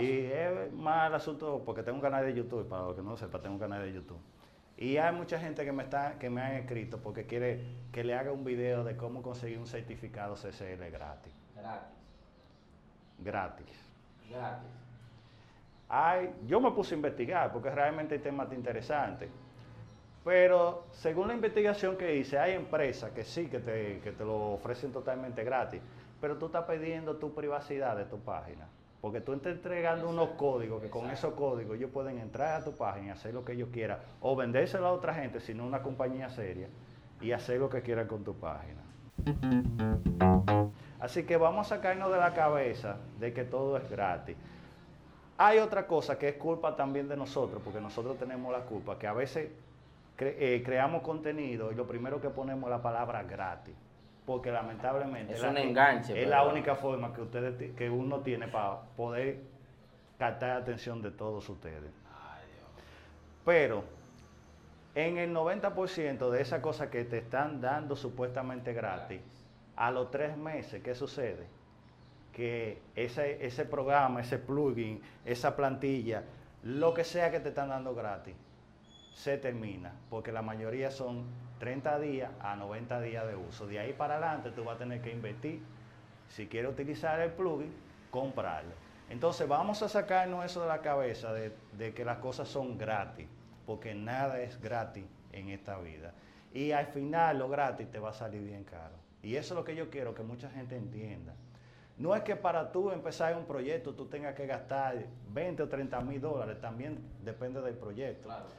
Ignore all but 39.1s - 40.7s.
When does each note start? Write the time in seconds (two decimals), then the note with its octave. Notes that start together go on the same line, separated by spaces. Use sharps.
39.18 D#3
39.26 D3
39.35 C#3
39.43 C3
39.51 B2
39.64 A#2
39.79 A2
39.92 F2
40.06 F2
40.20 F#2
40.34 G2
40.48 G#2